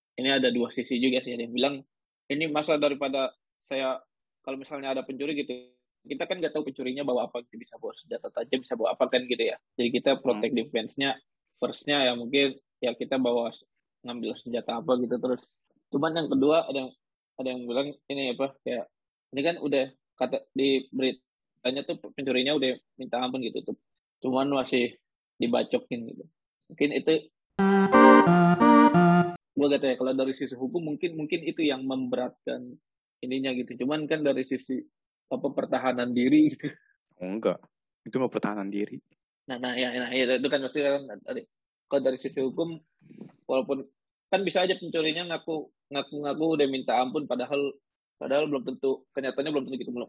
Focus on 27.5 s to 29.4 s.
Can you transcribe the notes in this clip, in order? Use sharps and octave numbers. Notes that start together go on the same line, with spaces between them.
G3
A#3 D4 G4 C5
F3
A#3 D4
F3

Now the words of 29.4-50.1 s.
gue kata ya kalau dari sisi hukum mungkin mungkin itu yang memberatkan ininya gitu cuman kan dari sisi apa pertahanan diri gitu. Oh, enggak. Itu nggak pertahanan diri. Nah, nah ya, nah, ya itu kan pasti kan dari kalau dari sisi hukum walaupun kan bisa aja pencurinya ngaku ngaku ngaku udah minta ampun padahal padahal belum tentu kenyataannya belum tentu gitu